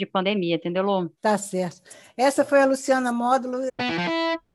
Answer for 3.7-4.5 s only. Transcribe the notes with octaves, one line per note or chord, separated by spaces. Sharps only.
B3
E3
F3
E4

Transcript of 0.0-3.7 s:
de pandemia, entendeu, Lu? Tá certo. Essa foi a Luciana Módulo,